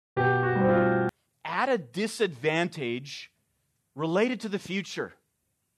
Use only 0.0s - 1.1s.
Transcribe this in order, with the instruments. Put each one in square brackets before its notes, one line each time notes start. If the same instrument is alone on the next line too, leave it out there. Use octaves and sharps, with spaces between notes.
[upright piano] B2 G4
F#4
G3
C4
F4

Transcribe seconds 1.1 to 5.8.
at a disadvantage related to the future.